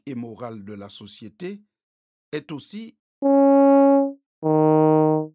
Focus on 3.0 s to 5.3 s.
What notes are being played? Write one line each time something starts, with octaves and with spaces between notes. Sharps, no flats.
C#4
D#3